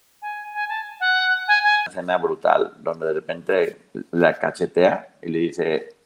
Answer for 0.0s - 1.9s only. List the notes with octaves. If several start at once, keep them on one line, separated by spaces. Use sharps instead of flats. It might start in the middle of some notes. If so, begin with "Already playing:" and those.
G#5
G#5
A5
F#5
G#5
G#5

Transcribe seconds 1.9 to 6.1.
escena brutal, donde de repente la cachetea y le dice,